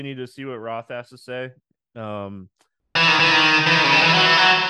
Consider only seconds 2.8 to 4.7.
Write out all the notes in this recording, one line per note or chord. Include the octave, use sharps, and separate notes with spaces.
E3
D#3
E3
D#3
E3
D#3
C#3
D#3
E3
F#3
E3
F#3